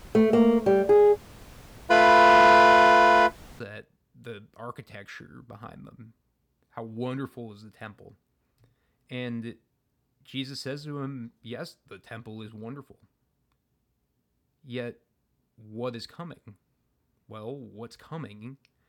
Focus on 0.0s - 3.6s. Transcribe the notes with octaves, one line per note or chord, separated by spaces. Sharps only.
A3
A#3
G3
G#4
A3 F4 B4 B5